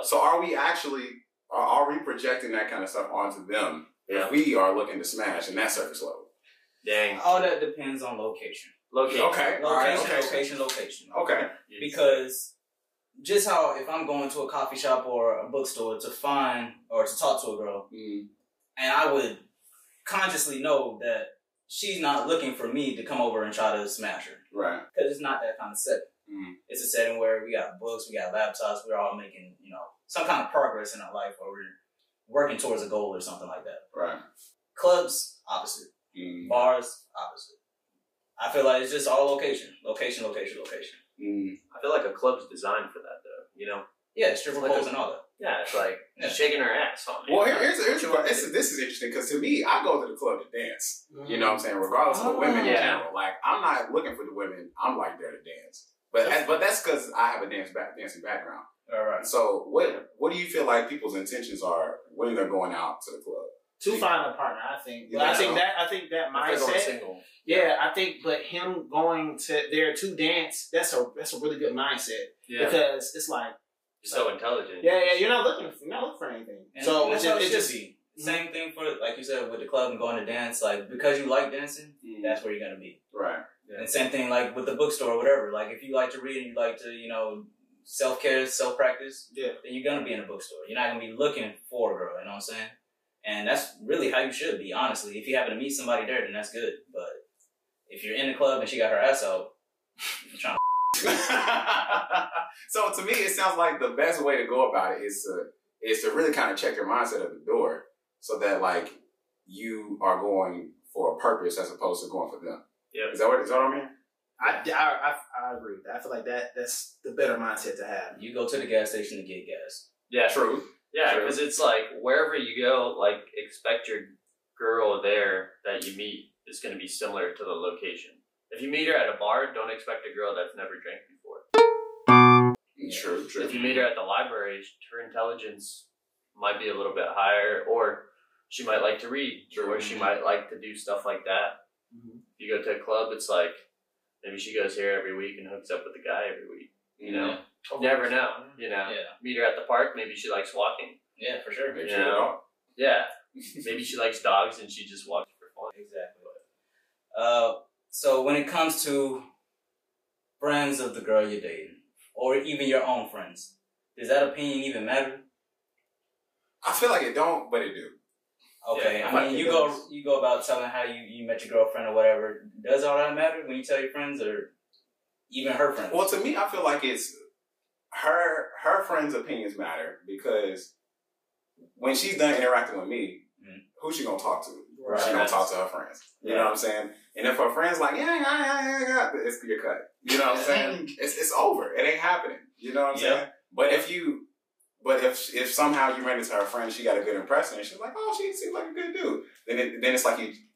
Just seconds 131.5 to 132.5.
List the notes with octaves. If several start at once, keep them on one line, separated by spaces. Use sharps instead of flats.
A4 A#4
B2 D6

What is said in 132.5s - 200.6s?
True. True. If you meet her at the library, her intelligence might be a little bit higher, or she might like to read, True. or she might like to do stuff like that. Mhm. If you go to a club, it's like maybe she goes here every week and hooks up with a guy every week. You know, never know. You know, Yeah. meet her at the park. Maybe she likes walking. Yeah, for sure. Make Yeah. sure it all. Yeah, maybe she likes dogs and she just walks for fun. Exactly. Uh, so when it comes to friends of the girl you're dating, or even your own friends, does that opinion even matter? I feel like it don't, but it do. Okay, Yeah, I mean, you does. go you go about telling how you, you met your girlfriend or whatever. Does all that matter when you tell your friends or even her friends? Well, to me, I feel like it's her her friends' opinions matter because when she's done interacting with me, Mhm. who's she gonna talk to? Right. She don't talk to her friends. You know what I'm saying? And if her friends like, yeah, yeah, yeah, yeah, yeah, it's your cut. You know what I'm saying? It's it's over. It ain't happening. You know what I'm Yeah. saying? But if you but if if somehow you ran into her friend, she got a good impression, and she's like, oh, she seems like a good dude. Then it, then it's like you